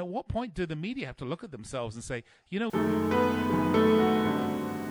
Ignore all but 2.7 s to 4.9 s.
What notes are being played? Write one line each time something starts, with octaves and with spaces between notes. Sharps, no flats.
F#1 F#2 D#3 G#3 A3 A4
B3 B4
F#1 F#2 D#3 G#3
A3 A4
F#4
G#1 G2 D3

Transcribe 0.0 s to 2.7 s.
at what point do the media have to look at themselves and say, you know,